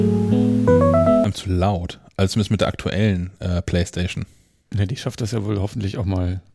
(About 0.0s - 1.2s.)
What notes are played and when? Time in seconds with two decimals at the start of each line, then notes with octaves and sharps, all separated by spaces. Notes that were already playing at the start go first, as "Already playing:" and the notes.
Already playing: G#2 F#3 A3 G#4
0.29 A2 G#3 B3
0.67 F#2 E3 B3 B4
0.81 C#5
0.94 E5
1.06 G#3 B3 E5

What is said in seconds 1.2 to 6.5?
allem zu laut, also zumindest mit der aktuellen äh, Playstation. ja, die schafft das ja wohl hoffentlich auch mal